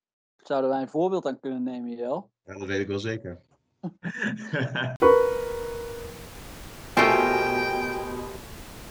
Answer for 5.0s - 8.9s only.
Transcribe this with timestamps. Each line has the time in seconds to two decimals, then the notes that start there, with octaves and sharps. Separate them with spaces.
5.02 A#4 B4 C#6
6.97 B2 A3 F4 G4 A#4 C5 G5 G#5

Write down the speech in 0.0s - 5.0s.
Zouden wij een voorbeeld aan kunnen nemen, Jel? Ja, dat weet ik wel zeker.